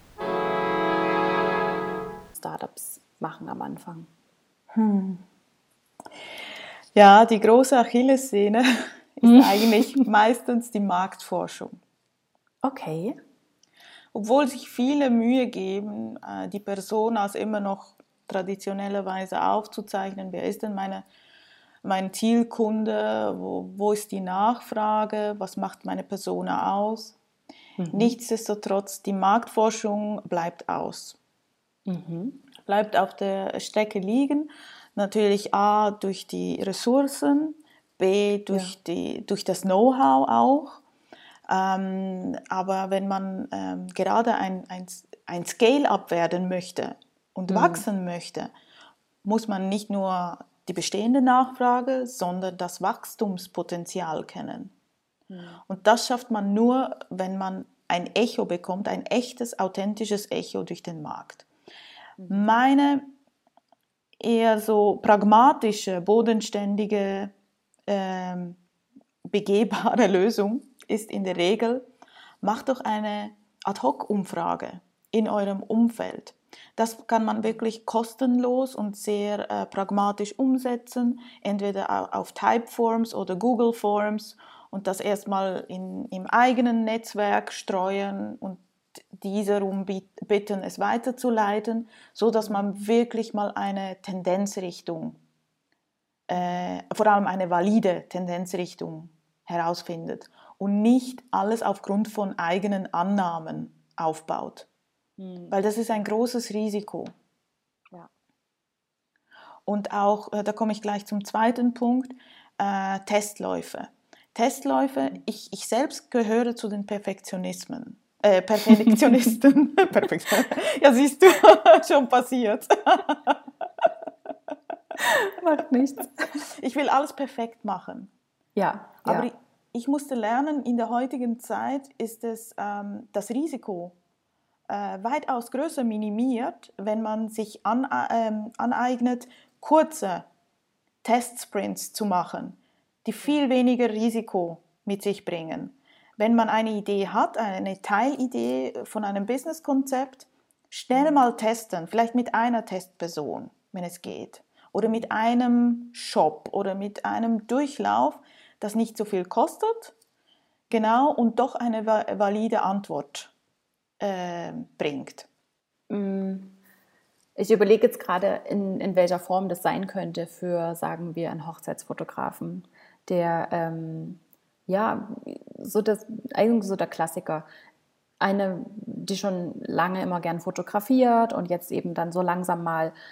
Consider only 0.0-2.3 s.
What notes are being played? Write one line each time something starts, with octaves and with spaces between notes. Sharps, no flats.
C#3 E3 F#3 A3 E4 G#4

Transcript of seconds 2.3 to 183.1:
Startups machen am Anfang? Hm. Ja, die große Achillessehne ist hm. eigentlich meistens die Marktforschung. Okay. Obwohl sich viele Mühe geben, äh, die Person als immer noch traditionellerweise aufzuzeichnen, wer ist denn meine mein Zielkunde, wo, wo ist die Nachfrage, was macht meine Persona aus. Mhm. Nichtsdestotrotz, die Marktforschung bleibt aus. Mhm. Bleibt auf der Strecke liegen. Natürlich A durch die Ressourcen, B durch, ja. die, durch das Know-how auch. Ähm, aber wenn man ähm, gerade ein, ein, ein Scale-up werden möchte und mhm. wachsen möchte, muss man nicht nur die bestehende Nachfrage, sondern das Wachstumspotenzial kennen. Mhm. Und das schafft man nur, wenn man ein Echo bekommt, ein echtes, authentisches Echo durch den Markt. Mhm. Meine eher so pragmatische, bodenständige, äh, begehbare Lösung ist in der Regel, macht doch eine Ad-Hoc-Umfrage in eurem Umfeld. Das kann man wirklich kostenlos und sehr äh, pragmatisch umsetzen, entweder auf Typeforms oder Google Forms und das erstmal in, im eigenen Netzwerk streuen und diese darum bitten, es weiterzuleiten, so dass man wirklich mal eine Tendenzrichtung, äh, vor allem eine valide Tendenzrichtung herausfindet und nicht alles aufgrund von eigenen Annahmen aufbaut. Hm. Weil das ist ein großes Risiko. Ja. Und auch, äh, da komme ich gleich zum zweiten Punkt, äh, Testläufe. Testläufe, hm. ich, ich selbst gehöre zu den Perfektionismen. Äh, Perfektionisten. ja, siehst du, schon passiert. Macht nichts. Ich will alles perfekt machen. Ja. Aber ja. Ich, ich, musste lernen, in der heutigen Zeit ist es ähm, das Risiko äh, weitaus größer minimiert, wenn man sich an, ähm, aneignet, kurze Testsprints zu machen, die viel weniger Risiko mit sich bringen. Wenn man eine Idee hat, eine Teilidee von einem Businesskonzept, schnell mal testen, vielleicht mit einer Testperson, wenn es geht, oder mit einem Shop oder mit einem Durchlauf, das nicht so viel kostet, genau, und doch eine valide Antwort äh, bringt. Mm. Ich überlege jetzt gerade, in, in welcher Form das sein könnte für, sagen wir, einen Hochzeitsfotografen, der ähm, ja so das eigentlich so der Klassiker. Eine, die schon lange immer gern fotografiert und jetzt eben dann so langsam mal